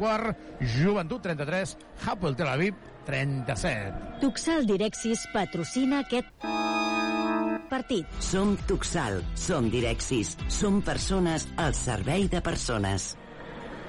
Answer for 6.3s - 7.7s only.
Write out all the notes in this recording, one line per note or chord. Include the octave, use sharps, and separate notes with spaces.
A3 D#4 E4 G#5 D#6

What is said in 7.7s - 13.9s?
partit. Som Tuxal, som Direxis, som persones al servei de persones.